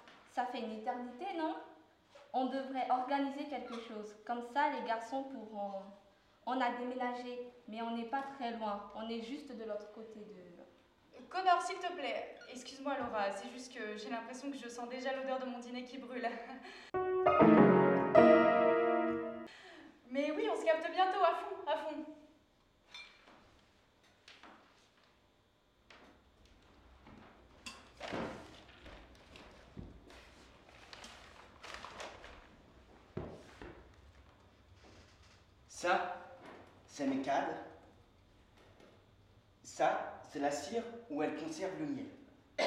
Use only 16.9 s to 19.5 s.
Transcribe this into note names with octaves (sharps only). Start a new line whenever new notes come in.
F#4
D5 F5 D#6
E3 A3 D#4 E4 A#4
C#3 F#3 G#3 C#4
A#3 E4 F4 D#5 E5